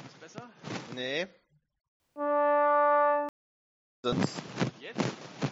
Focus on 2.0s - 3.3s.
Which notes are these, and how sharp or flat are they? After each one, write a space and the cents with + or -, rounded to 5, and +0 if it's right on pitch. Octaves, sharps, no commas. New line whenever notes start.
D4 -10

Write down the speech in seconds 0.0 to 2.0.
Ist besser? Nee.